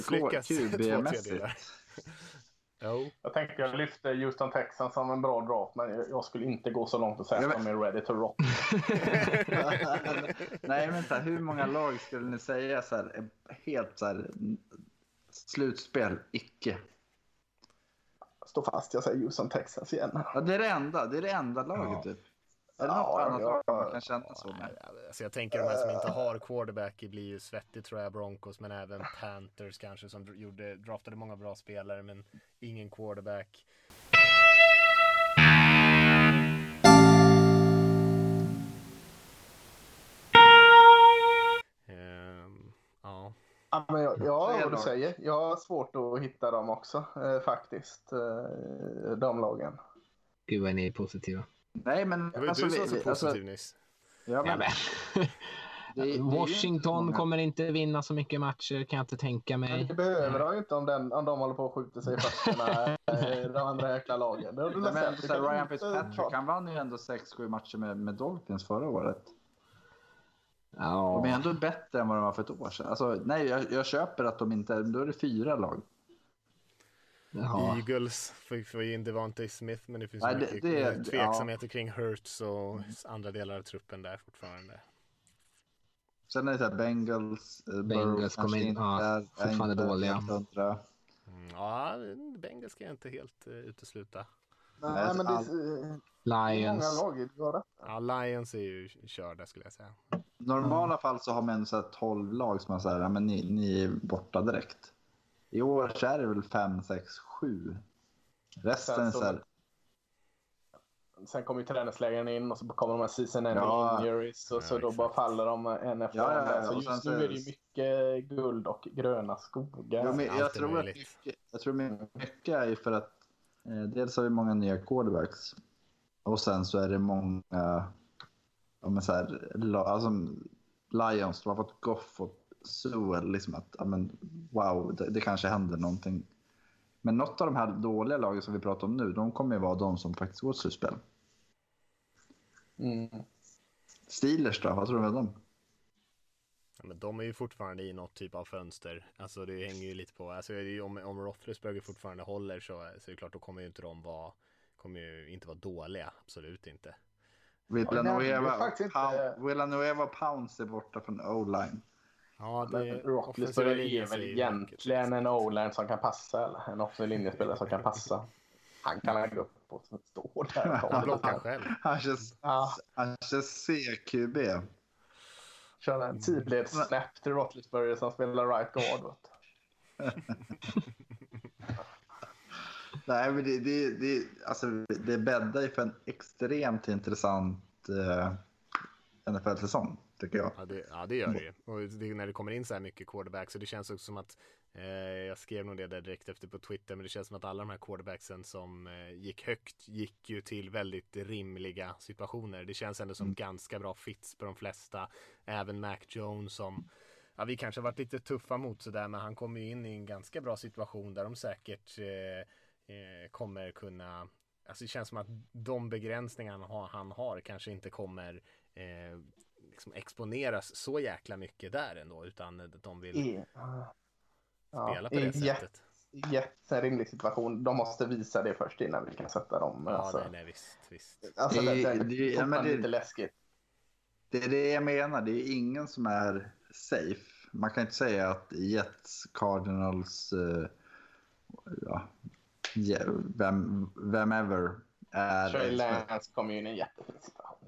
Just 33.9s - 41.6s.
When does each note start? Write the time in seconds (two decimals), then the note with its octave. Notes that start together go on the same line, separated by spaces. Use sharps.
34.14 E5
35.38 D#2
36.84 A1 F5 A5 D6
40.35 A#4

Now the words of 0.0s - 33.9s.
QB-mässigt. Jo, Jag tänkte jag lyfte Houston Texans som en bra draft, men jag- jag skulle inte gå så långt och säga Ja, att de är ready to rock. Nej, men vänta. Hur många lag skulle ni säga så här, är helt så här, slutspel, icke? Stå fast, jag säger Houston Texans igen. Ja, det är det enda. Det är det enda laget typ. Är det något Ja, annat ja. man kan känna så med? alltså jag tänker de här som inte har quarterback blir ju svettigt tror jag, Broncos, men även Panthers kanske som gjorde, draftade många bra spelare men ingen quarterback.